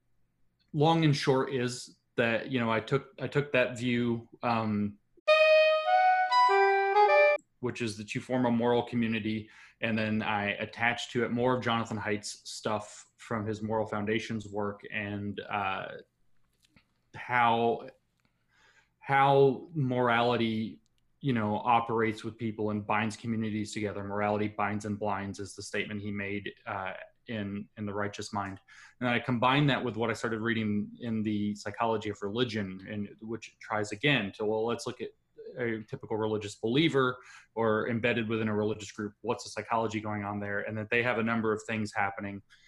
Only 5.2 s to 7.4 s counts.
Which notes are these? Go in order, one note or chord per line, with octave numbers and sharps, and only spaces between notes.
D#5
F#5
B5
G4
G#4
D5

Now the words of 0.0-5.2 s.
long and short is that you know I took I took that view, um,